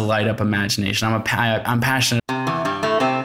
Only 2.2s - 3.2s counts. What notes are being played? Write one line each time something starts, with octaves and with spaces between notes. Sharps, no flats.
C3
E2 E3
G2 G3
A2 A3
C3 C4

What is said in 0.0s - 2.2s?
light up imagination. I'm a I'm passionate